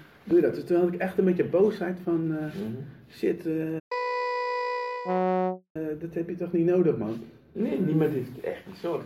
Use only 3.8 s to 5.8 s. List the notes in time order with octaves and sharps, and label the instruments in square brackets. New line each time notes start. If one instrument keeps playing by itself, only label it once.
[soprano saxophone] B4
[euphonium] F#3